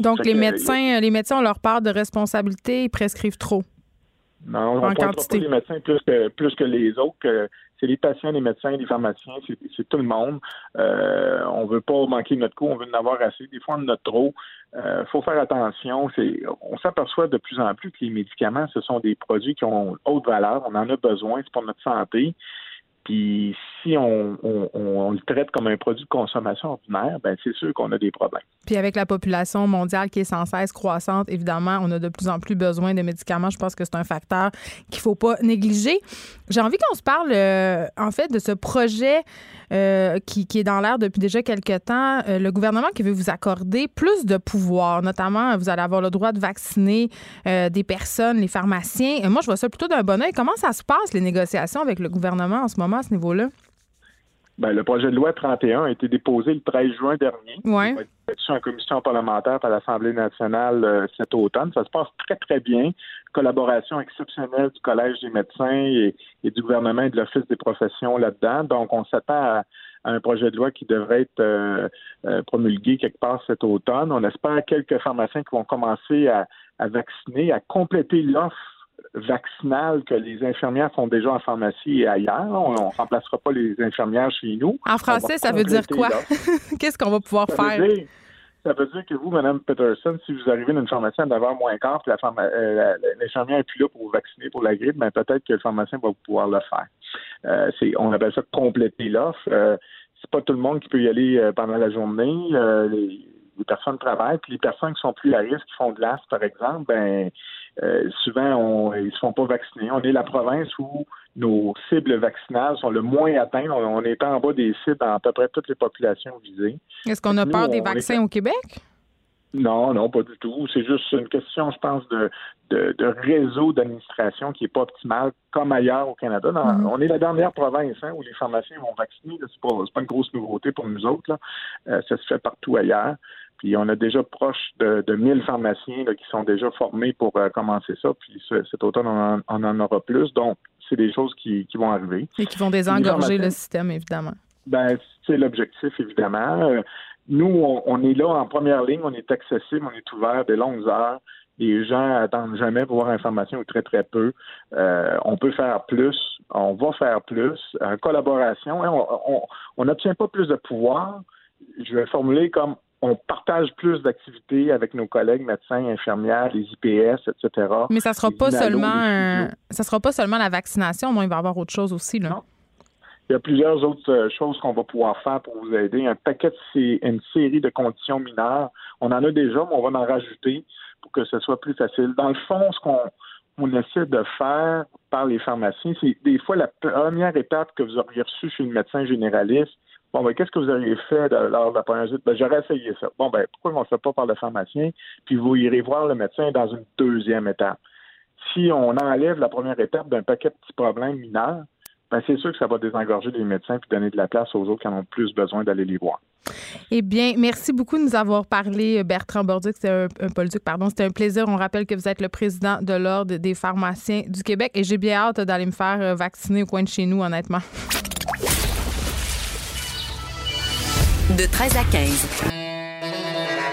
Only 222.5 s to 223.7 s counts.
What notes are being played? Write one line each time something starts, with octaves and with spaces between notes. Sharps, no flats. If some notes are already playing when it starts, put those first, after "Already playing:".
Already playing: E3
E3
F#3
E3
E3
D3
C#3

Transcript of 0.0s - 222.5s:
Donc les médecins, les médecins ont leur part de responsabilité, ils prescrivent trop. Non, on ne pas les médecins plus que, plus que les autres. c'est les patients, les médecins, les pharmaciens, c'est tout le monde. Euh, on veut pas manquer notre coup, on veut en avoir assez. Des fois, on en a trop. Euh, faut faire attention. On s'aperçoit de plus en plus que les médicaments, ce sont des produits qui ont haute valeur. On en a besoin, c'est pour notre santé. Puis si on, le traite comme un produit de consommation ordinaire, ben c'est sûr qu'on a des problèmes. Puis avec la population mondiale qui est sans cesse croissante, évidemment, on a de plus en plus besoin de médicaments. Je pense que c'est un facteur qu'il faut pas négliger. J'ai envie qu'on se parle, euh, en fait, de ce projet euh, qui, est dans l'air depuis déjà quelques temps. Euh, le gouvernement qui veut vous accorder plus de pouvoir, notamment, vous allez avoir le droit de vacciner des personnes, les pharmaciens. moi, je vois ça plutôt d'un bon oeil. Comment ça se passe, les négociations avec le gouvernement en ce moment à ce niveau-là? Ben, le projet de loi 31 a été déposé le 13 juin dernier. Ouais. En commission parlementaire par l'Assemblée nationale euh, cet automne. Ça se passe très, très bien. Collaboration exceptionnelle du Collège des médecins et, du gouvernement et de l'Office des professions là-dedans. Donc, on s'attend à, un projet de loi qui devrait être euh, euh, promulgué quelque part cet automne. On espère quelques pharmaciens qui vont commencer à vacciner, à compléter l'offre vaccinale que les infirmières font déjà en pharmacie et ailleurs. On ne remplacera pas les infirmières chez nous. En français, ça veut dire quoi? Qu'est-ce qu'on va pouvoir faire? ça veut dire que vous, Mme Peterson, si vous arrivez dans une pharmacie à 9h moins quart, puis euh, l'infirmière n'est plus là pour vous vacciner pour la grippe, mais ben, peut-être que le pharmacien va pouvoir le faire. Euh, on appelle ça compléter l'offre. Euh, c'est pas tout le monde qui peut y aller euh, pendant la journée. Les, les, personnes travaillent, puis les personnes qui sont plus à risque, qui font de l'asthme, par exemple, ben euh, souvent, on, ils ne se font pas vacciner. On est la province où nos cibles vaccinales sont le moins atteintes. On, est en bas des cibles dans à peu près toutes les populations visées. Est-ce qu'on a peur des vaccins au Québec? Non, non, pas du tout. C'est juste une question, je pense, de, de, réseau d'administration qui n'est pas optimal, comme ailleurs au Canada. Mm-hmm. On est la dernière province hein, où les pharmaciens vont vacciner. Ce n'est pas, une grosse nouveauté pour nous autres. Là. Euh, ça se fait partout ailleurs. Puis on a déjà proche de, de 1000 pharmaciens qui sont déjà formés pour euh, commencer ça. Puis cet automne, on en, aura plus. Donc, c'est des choses qui, vont arriver. Et qui vont désengorger le système, évidemment. Ben, c'est l'objectif, évidemment. Euh, nous, on, est là en première ligne, on est accessible, on est ouvert des longues heures. Les gens attendent jamais pour avoir information ou très, très peu. Euh, on peut faire plus, on va faire plus. En collaboration, hein, on n'obtient pas plus de pouvoir. Je vais formuler comme on partage plus d'activités avec nos collègues médecins, infirmières, les IPS, etc. Mais ça sera pas seulement ça sera pas seulement la vaccination, non, il va y avoir autre chose aussi là. Non. Il y a plusieurs autres euh, choses qu'on va pouvoir faire pour vous aider. Un paquet, c'est une série de conditions mineures. On en a déjà, mais on va en rajouter pour que ce soit plus facile. Dans le fond, ce qu'on on essaie de faire par les pharmaciens, c'est des fois la première étape que vous auriez reçue chez le médecin généraliste, Bon, ben, qu'est-ce que vous auriez fait lors de la première visite? Ben, j'aurais essayé ça. Bon, ben, pourquoi on ne fait pas par le pharmacien? Puis vous irez voir le médecin dans une deuxième étape. Si on enlève la première étape d'un paquet de petits problèmes mineurs, ben, c'est sûr que ça va désengorger les médecins puis donner de la place aux autres qui en ont plus besoin d'aller les voir. Eh bien, merci beaucoup de nous avoir parlé, Bertrand Borduc. C'était un, un pardon. C'était un plaisir. On rappelle que vous êtes le président de l'Ordre des pharmaciens du Québec et j'ai bien hâte d'aller me faire euh, vacciner au coin de chez nous, honnêtement. De 13 à 15.